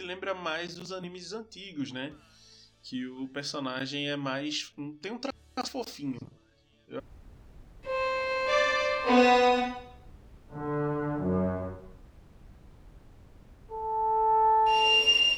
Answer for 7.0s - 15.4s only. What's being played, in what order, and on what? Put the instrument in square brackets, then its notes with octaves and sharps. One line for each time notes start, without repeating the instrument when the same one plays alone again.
[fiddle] C5
[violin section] D5
B3 D#6
[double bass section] D3
F#2
[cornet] A4
[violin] F7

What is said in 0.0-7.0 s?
lembra mais dos animes antigos, né? Que o personagem é mais. tem um traço fofinho. Eu